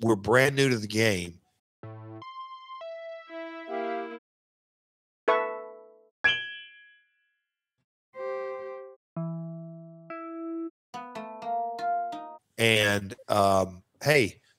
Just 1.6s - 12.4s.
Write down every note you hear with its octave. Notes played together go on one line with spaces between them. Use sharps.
A2
C6
E5
E4
A#3 E4 G4 F5
A4 B4 E5 C#6
G#6 D7 E7 F#7 G7
G4 C5
E3
E4
B3
A3
A#3
F4
D#4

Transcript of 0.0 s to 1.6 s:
We're brand new to the game,